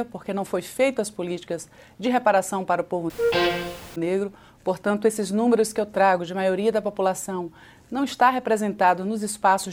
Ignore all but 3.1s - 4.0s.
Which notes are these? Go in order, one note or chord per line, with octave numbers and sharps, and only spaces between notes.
A#4
F3 C5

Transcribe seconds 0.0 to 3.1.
porque não foi feitas as políticas de reparação para o povo